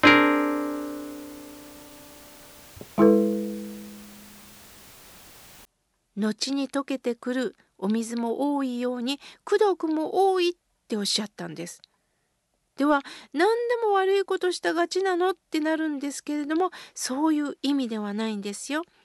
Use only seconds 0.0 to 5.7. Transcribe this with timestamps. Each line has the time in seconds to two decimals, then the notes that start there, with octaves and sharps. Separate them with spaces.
0.03 C4 D4 G#4 A#4
2.98 G#3 E4 A4 B4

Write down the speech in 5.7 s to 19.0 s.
後に溶けてくるお水も多いように功徳も多いっておっしゃったんです。では何でも悪いことしたがちなのってなるんですけれどもそういう意味ではないんですよ。